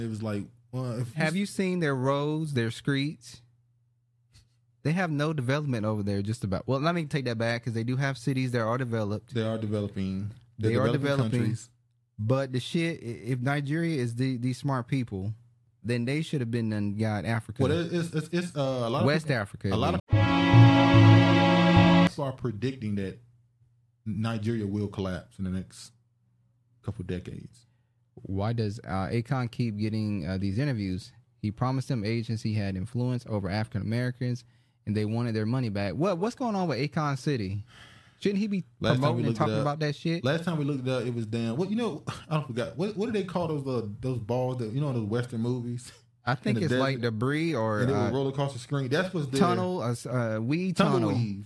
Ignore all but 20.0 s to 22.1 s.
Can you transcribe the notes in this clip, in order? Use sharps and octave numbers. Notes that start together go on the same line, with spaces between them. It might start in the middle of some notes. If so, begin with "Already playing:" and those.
G#2 F3 A#3 C#4 E4
A#2
A2
G#2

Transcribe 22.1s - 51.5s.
least. people are predicting that Nigeria will collapse in the next couple decades. Why does uh, Akon keep getting uh, these interviews? He promised them agents he had influence over African Americans, and they wanted their money back. What what's going on with Akon City? Shouldn't he be promoting and talking about that shit? Last time we looked it up, it was damn. What you know? I don't forgot. What what do they call those uh, those balls that you know in those Western movies? I think In the it's like debris or and it uh, would roll across the screen. That's what's there. tunnel, uh, uh, weed tunnel, tumbleweed.